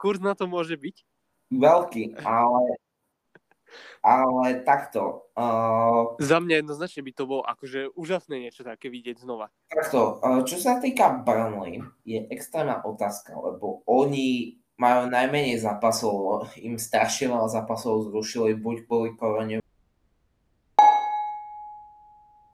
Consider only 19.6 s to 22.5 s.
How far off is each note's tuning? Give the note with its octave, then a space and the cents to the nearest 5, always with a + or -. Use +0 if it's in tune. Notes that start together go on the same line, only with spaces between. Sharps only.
G#5 +20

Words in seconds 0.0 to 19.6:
kurz na to môže byť? veľký, ale, ale takto. Uh, Za mňa jednoznačne by to bolo akože úžasné niečo také vidieť znova. Takto, eh, čo sa týka Burnley, je extrémna otázka, lebo oni majú najmenej zápasov, im strašne veľa zápasov zrušili, buď kvôli korone,